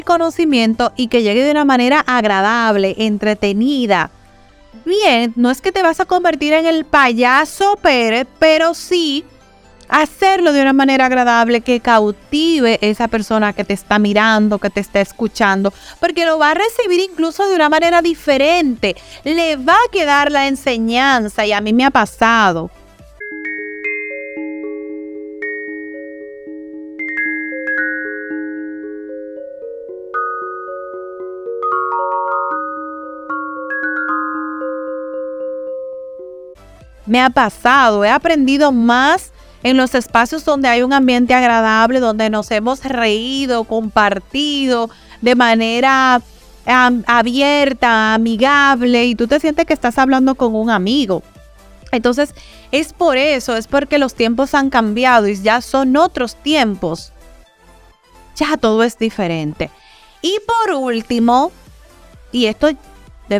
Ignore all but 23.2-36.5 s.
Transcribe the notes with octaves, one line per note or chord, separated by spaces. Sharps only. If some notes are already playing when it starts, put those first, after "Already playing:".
Already playing: G#4 G#6 C7
D#4
A#6 C#7
G#4
G#4 C7 D#7
C#5
D#4
G#4
D#4
G#4
G#4 A#6 C#7
D#4
C#5
G#4
D#4
D#4
D#4 C7
A#6
G#6 C7
D#4
C5
G#6
D#4 F#6 A#6
G#4
D#4
D#4
G#4
C5
C#5
A#4
F#4
A#4 D#6 F#6
F#4
C#5
F#4
F#4
A#4
D#6
F#4 C#6 F6
A#5 C#6
C#5
A#5 C#6
C#5 F6
C6 D#6
D#4 D#6 F#6
D#4
C5
D#4 C#6 F6
C5
G#6
D#4 F#6
F6
D#4 C6 D#6
D#4
C5
C5
C5
C5
C5
C5
F#4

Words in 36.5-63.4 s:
Me ha pasado, he aprendido más en los espacios donde hay un ambiente agradable, donde nos hemos reído, compartido de manera abierta, amigable y tú te sientes que estás hablando con un amigo. Entonces, es por eso, es porque los tiempos han cambiado y ya son otros tiempos. ya todo es diferente. Y por último, y esto de